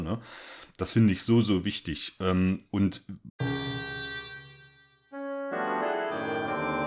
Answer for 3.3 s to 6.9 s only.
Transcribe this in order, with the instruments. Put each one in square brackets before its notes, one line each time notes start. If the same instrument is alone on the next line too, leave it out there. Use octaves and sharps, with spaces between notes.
[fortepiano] C#2 [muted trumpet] G4
[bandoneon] C#4
F3 G3 A3 B3 D4 F#4
E4 G#4 A4
F#2 A2 D#3 G5 D6
D#2 D3 C4 D6